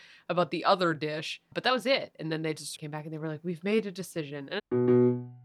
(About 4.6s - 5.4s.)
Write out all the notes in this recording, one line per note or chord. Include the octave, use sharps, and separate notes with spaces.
B2
B2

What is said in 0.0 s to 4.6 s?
about the other dish, but that was it. And then they just came back and they were like, "We've made a decision." And